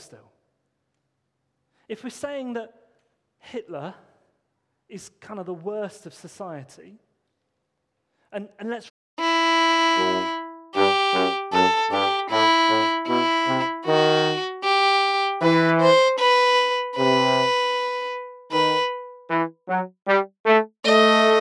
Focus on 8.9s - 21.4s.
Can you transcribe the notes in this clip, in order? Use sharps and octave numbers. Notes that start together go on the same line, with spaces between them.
E4
F#2
G2 G4
F#2
F#2 A4
G2 G4
A2 E4
A2
B2 E4
C3
D#3 F#4
G4
E3 B4
C5
B4
C3 B4
D#3 B4
E3
F#3
G3
A3
A3 D#5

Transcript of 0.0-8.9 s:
still. If we're saying that Hitler is kind of the worst of society, and, and let's